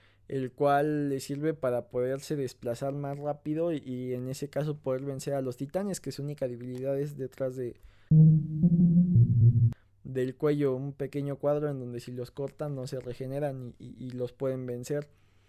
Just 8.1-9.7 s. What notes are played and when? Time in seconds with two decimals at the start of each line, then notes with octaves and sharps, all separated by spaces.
8.11 D#3
8.63 F3
8.80 F3
9.15 A#2
9.41 A#2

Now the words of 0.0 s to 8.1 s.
el cual le sirve para poderse desplazar más rápido y, en ese caso poder vencer a los titanes, que su única debilidad es detrás de,